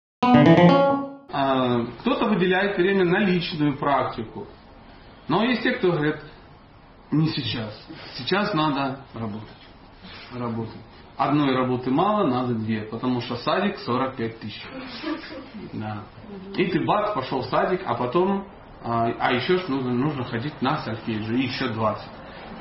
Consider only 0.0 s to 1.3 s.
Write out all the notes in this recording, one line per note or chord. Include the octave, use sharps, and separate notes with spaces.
B3
D3
E3
F3
C#4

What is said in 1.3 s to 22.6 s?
А кто-то выделяет время на личную практику. Но есть те, кто говорит, не сейчас. Сейчас надо работать. Работать. Одной работы мало, надо две, потому что садик 45 тысяч. Да. И ты бац, пошел в садик, а потом, а, а еще нужно, нужно ходить на сольфеджио, еще 20.